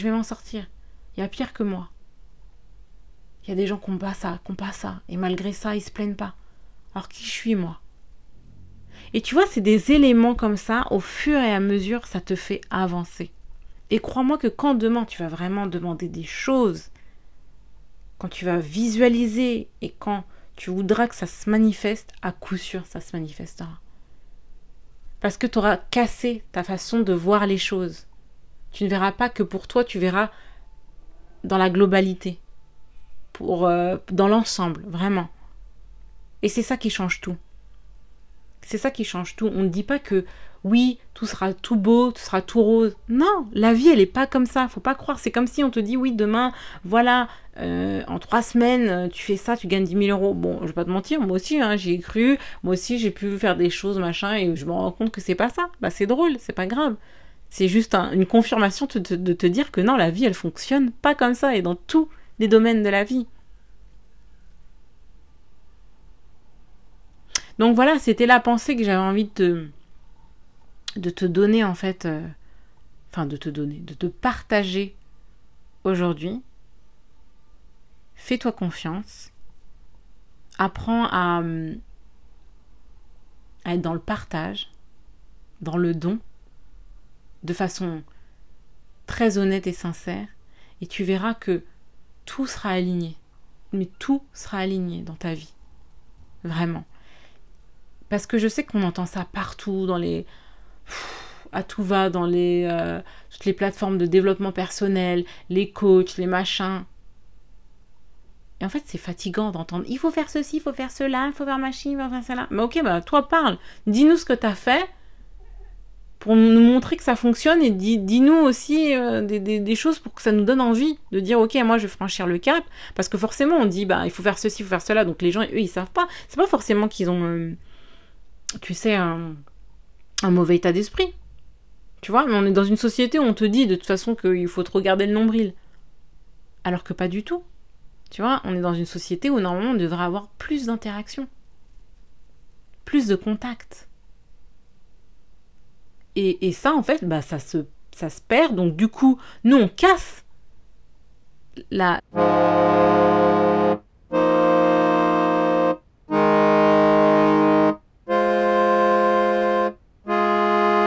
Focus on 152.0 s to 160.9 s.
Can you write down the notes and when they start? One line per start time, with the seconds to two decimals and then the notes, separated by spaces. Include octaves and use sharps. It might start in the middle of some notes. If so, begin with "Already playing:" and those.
152.14 G#2 F3 G#3
154.12 F3 A#3 D#4 C5
156.10 D#3 G#3 D#4
158.09 G#3 F4 C5
160.06 G#3 F4 G#4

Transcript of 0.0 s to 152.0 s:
vais m'en sortir. Il y a pire que moi. Il y a des gens qui n'ont pas ça, qui n'ont pas ça. Et malgré ça, ils se plaignent pas. Alors qui je suis, moi? Et tu vois, c'est des éléments comme ça, au fur et à mesure, ça te fait avancer. Et crois-moi que quand demain tu vas vraiment demander des choses, quand tu vas visualiser et quand tu voudras que ça se manifeste, à coup sûr, ça se manifestera. Parce que tu auras cassé ta façon de voir les choses. Tu ne verras pas que pour toi, tu verras dans la globalité pour, euh, dans l'ensemble, vraiment. Et c'est ça qui change tout. C'est ça qui change tout. On ne dit pas que oui, tout sera tout beau, tout sera tout rose. Non, la vie, elle n'est pas comme ça. Faut pas croire. C'est comme si on te dit oui, demain, voilà, euh, en trois semaines, tu fais ça, tu gagnes 10 000 euros. Bon, je vais pas te mentir, moi aussi, hein, j'y ai cru. Moi aussi, j'ai pu faire des choses, machin, et je me rends compte que c'est pas ça. Bah, c'est drôle, c'est pas grave. C'est juste une confirmation de, de te dire que non, la vie, elle fonctionne pas comme ça. Et dans tout les domaines de la vie. Donc voilà, c'était la pensée que j'avais envie de te, de te donner en fait, euh, enfin de te donner, de te partager aujourd'hui. Fais-toi confiance. Apprends à, à être dans le partage, dans le don, de façon très honnête et sincère, et tu verras que tout sera aligné. Mais tout sera aligné dans ta vie. Vraiment. Parce que je sais qu'on entend ça partout, dans les. à tout va, dans les, euh, toutes les plateformes de développement personnel, les coachs, les machins. Et en fait, c'est fatigant d'entendre il faut faire ceci, il faut faire cela, il faut faire machin, il faut faire cela. Mais ok, bah toi parle. Dis-nous ce que tu as fait pour nous montrer que ça fonctionne et dis-nous aussi euh, des, choses pour que ça nous donne envie de dire ok moi je vais franchir le cap parce que forcément on dit bah il faut faire ceci il faut faire cela donc les gens eux ils savent pas c'est pas forcément qu'ils ont euh, tu sais un, mauvais état d'esprit. Tu vois mais on est dans une société où on te dit de toute façon qu'il faut te regarder le nombril. Alors que pas du tout. Tu vois on est dans une société où normalement on devrait avoir plus d'interactions. Plus de contacts. Et, ça, en fait, bah, ça, se, ça se perd. Donc, du coup, nous, on casse la,